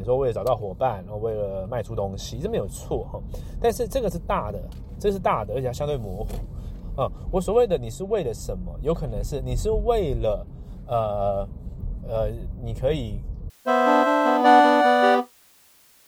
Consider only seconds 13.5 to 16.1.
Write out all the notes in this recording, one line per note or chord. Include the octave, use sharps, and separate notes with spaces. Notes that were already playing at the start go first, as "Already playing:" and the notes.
B3 C5 E5
D4
D4
B3
D4 D5 F#5
B3
B3
G4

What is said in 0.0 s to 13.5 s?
你说为了找到伙伴，然后为了卖出东西，这没有错，哈。但是这个是大的，这是大的，而且相对模糊，啊。我所谓的你是为了什么？有可能是你是为了，呃。呃，你可以